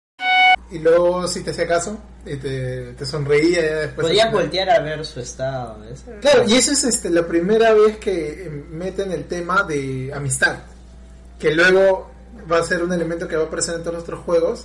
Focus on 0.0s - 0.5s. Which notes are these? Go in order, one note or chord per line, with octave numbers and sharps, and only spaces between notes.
F#5